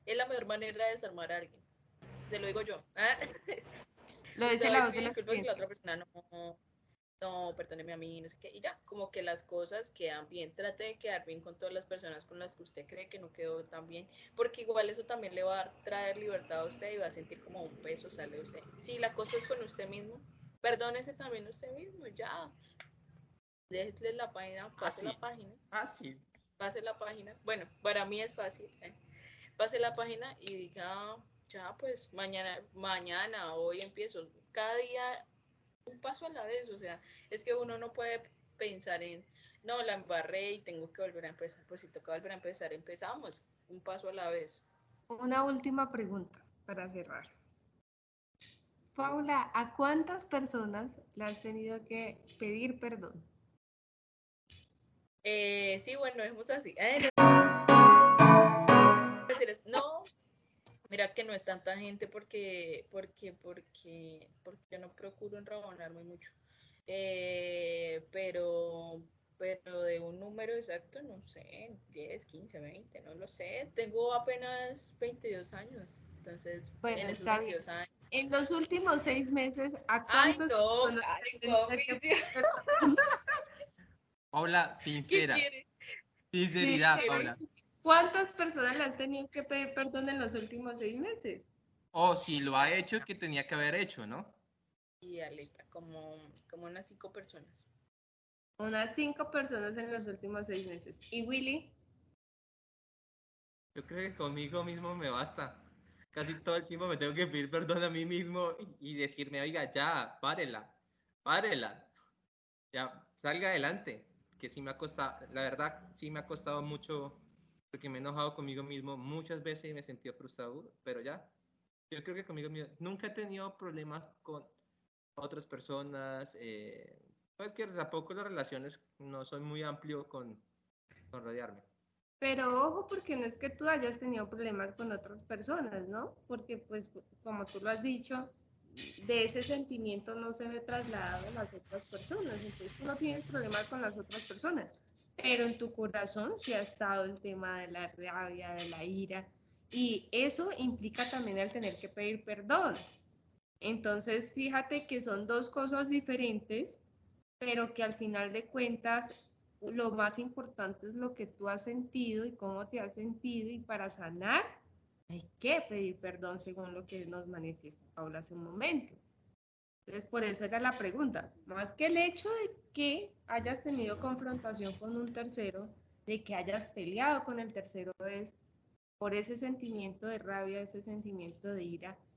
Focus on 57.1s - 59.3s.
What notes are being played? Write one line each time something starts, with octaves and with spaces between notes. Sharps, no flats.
F#2 C#3 F#3 B3 C#5
C#3 G#3 B3 C#5
C#3 E3 A3
B2 G#3 B3 C#5